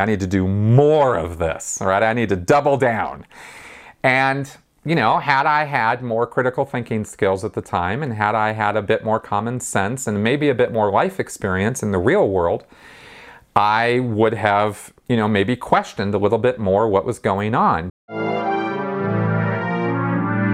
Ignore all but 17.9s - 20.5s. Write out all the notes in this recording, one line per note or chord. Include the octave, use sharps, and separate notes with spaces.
A2 E3 G3 F5
A2 G3 G5
C#3 G3
A2 E3 G3
A2 E3 G3 A#4
A#2 F3 A#4
A#2 F3 C#4
A2 G3 D4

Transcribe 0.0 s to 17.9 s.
I need to do more of this, right? I need to double down. And, you know, had I had more critical thinking skills at the time, and had I had a bit more common sense and maybe a bit more life experience in the real world, I would have, you know, maybe questioned a little bit more what was going on.